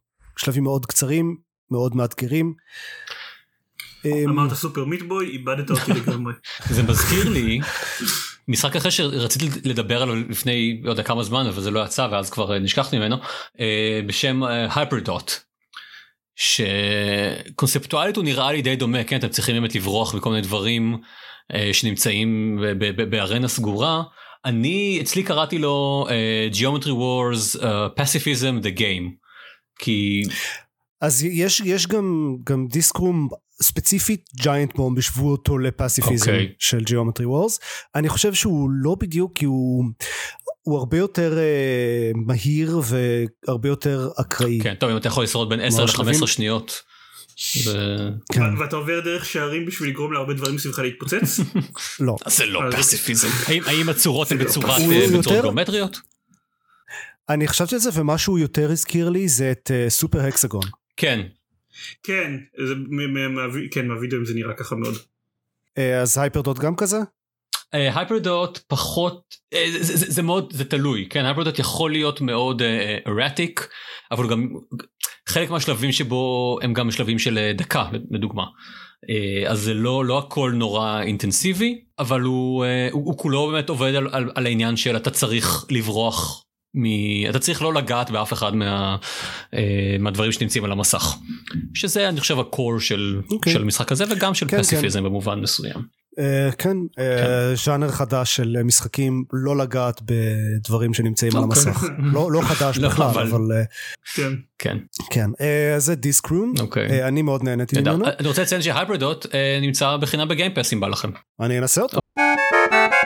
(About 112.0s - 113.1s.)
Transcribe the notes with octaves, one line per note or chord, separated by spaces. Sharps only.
D4 F#5 G#5
C#5 A5
F4 A4 A#4 C#5 D#5
A3 G4 F#5 A5 E6
C5 C#5 F5 F#5 G#5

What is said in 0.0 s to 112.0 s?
שלבים מאוד קצרים מאוד מאתגרים. אה, אמרת סופר מיטבוי איבדת אותי לגמרי. זה מזכיר לי משחק אחר שרציתי לדבר עליו לפני לא יודע כמה זמן אבל זה לא יצא ואז כבר אה, נשכחתי ממנו אה, בשם הייפרדוט. שקונספטואלית הוא נראה לי די דומה כן אתם צריכים באמת לברוח מכל מיני דברים אה, שנמצאים בארנה סגורה אני אצלי קראתי לו אה, Geometry Wars uh, Pacifism the Game כי אז יש, יש גם, גם דיסקרום ספציפית ג'יינט בום השוו אותו לפסיפיזם אוקיי. של ג'יאומטרי וורס. אני חושב שהוא לא בדיוק כי הוא, הוא הרבה יותר אה, מהיר והרבה יותר אקראי. כן, טוב, אם אתה יכול לשרוד בין 10 השלבים- ל-15 שניות. זה- כן. ו- ואתה עובר דרך שערים בשביל לגרום להרבה דברים מסביבך להתפוצץ? לא. זה לא פסיפיזם. האם- האם הצורות הן לא בצורת אה, יותר- גיאומטריות? אני חשבתי על זה ומה שהוא יותר הזכיר לי זה את אה, סופר הקסגון. כן. כן, זה מ- מ- מהווי- כן, מהווידאוים זה נראה ככה מאוד. אה, אז הייפרדוט גם כזה? הייפרדוט פחות אה, זה, זה, זה מאוד זה תלוי כן הייפרדוט יכול להיות מאוד ארטיק אבל גם חלק מהשלבים שבו הם גם שלבים של אה, דקה לדוגמה אה, אז זה לא לא הכל נורא אינטנסיבי אבל הוא, אה, הוא, הוא כולו באמת עובד על, על, על העניין של אתה צריך לברוח. מ... אתה צריך לא לגעת באף אחד מה... אה, מהדברים שנמצאים על המסך שזה אני חושב הקור של, אוקיי. של המשחק הזה וגם של כן, פסיפיזם במובן מסוים. אה, כן, אה, ז'אנר חדש של משחקים לא לגעת בדברים שנמצאים על אוקיי. המסך. לא לא חדש לא, בכלל אבל- אבל אה, כן. כן. כן. אז זה Disc Room. אוקיי. אה, אני מאוד נהניתי. ממנו. אני רוצה לציין ש HyperDot אה, נמצא בחינם ב Game Pass אם בא לכם. אני אנסה אותו.